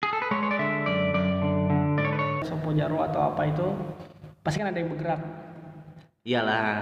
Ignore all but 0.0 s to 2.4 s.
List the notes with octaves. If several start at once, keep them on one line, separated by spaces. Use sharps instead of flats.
G#4
A4
B4
G#3 C#5
C#5
D5
D3 E5
F#2 D5
F#2 D5
D3
D3
G#2 D5
C#5
B4
C#5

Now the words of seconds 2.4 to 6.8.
Sopo Jarwo atau apa itu pasti kan ada yang bergerak Iyalah.